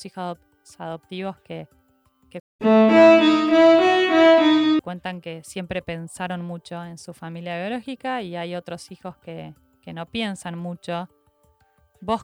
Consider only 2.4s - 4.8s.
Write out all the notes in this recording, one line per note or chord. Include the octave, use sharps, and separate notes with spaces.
A3
E4
D#4
E4
F#4
E4
D#4